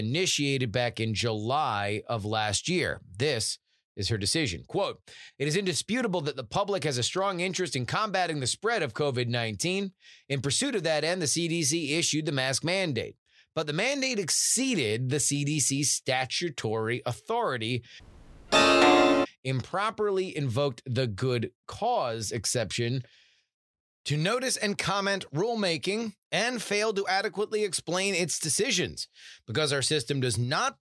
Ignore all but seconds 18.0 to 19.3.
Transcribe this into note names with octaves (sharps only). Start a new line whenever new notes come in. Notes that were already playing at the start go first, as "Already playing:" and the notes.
A#2 A3 C#4 F4 C#5 D#5 A5
D3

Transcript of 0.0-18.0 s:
initiated back in July of last year. This is her decision. Quote It is indisputable that the public has a strong interest in combating the spread of COVID 19. In pursuit of that end, the CDC issued the mask mandate. But the mandate exceeded the CDC's statutory authority,